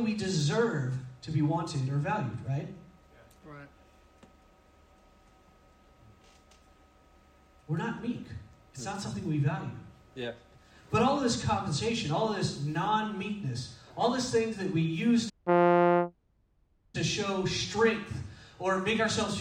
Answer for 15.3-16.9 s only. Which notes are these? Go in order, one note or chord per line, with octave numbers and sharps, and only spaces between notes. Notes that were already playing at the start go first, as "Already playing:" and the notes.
F3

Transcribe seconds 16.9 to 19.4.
to show strength or make ourselves